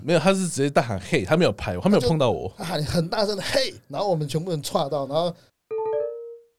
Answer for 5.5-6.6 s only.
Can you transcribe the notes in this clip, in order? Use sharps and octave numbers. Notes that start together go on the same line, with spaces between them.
A4
A5
A4
D5
A#4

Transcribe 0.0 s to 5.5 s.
没有，他是直接大喊嘿，他没有拍我，他没有碰到我，他喊很大声的嘿，然后我们全部人岔到，然后